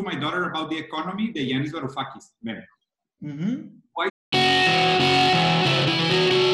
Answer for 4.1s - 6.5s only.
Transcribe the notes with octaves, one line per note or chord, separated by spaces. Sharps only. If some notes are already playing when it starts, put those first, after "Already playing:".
C#3 F#4
E3
C#3 F#4
E3
C#3 E4
E4
E3
F#4
C#3 F#4